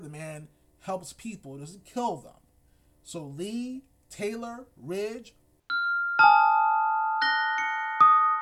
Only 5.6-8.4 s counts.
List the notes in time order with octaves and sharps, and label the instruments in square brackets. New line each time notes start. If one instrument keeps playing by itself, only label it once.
[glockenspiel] F6
[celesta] G#5 F6 [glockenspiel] A5 D#6
[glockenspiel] F#6 A#6 G7
C#7
[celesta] D#6